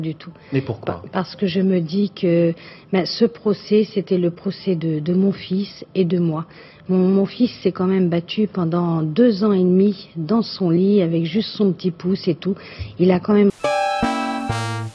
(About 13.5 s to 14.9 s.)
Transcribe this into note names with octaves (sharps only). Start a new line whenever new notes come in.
D5 G5 G#5 E6
A#3 C#4 E4
A2 A#3